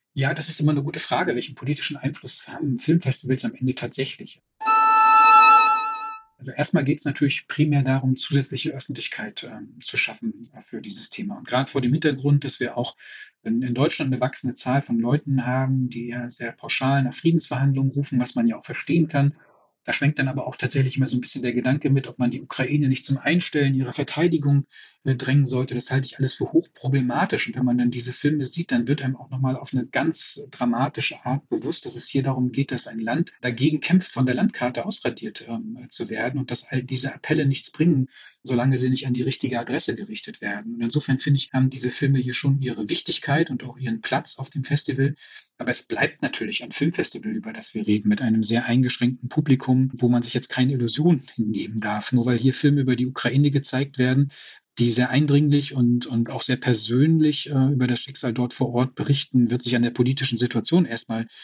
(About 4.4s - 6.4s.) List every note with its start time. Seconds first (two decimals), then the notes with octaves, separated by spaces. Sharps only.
4.63 A5 E6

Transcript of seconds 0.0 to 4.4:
Ja, das ist immer eine gute Frage. Welchen politischen Einfluss haben Filmfestivals am Ende tatsächlich?